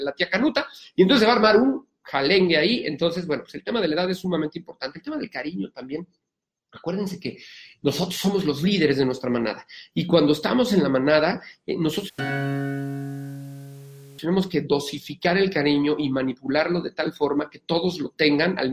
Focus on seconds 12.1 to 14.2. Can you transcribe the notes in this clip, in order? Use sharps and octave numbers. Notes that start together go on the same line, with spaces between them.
C#3 F#5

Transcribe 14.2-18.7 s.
tenemos que dosificar el cariño y manipularlo de tal forma que todos lo tengan al